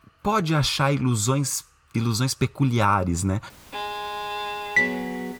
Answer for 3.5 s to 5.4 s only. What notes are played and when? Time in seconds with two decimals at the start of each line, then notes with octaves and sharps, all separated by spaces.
3.72 G#3
4.76 F#3 B3 G#4 B6